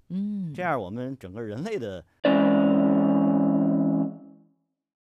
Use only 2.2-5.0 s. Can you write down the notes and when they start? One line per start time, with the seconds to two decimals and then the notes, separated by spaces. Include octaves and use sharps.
2.25 E3 G#3 C4 C#4 D5